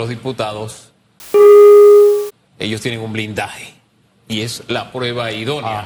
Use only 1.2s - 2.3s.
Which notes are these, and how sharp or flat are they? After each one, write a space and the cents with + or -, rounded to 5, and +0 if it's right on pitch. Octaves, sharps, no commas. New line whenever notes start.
G#4 -10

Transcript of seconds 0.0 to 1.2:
los diputados,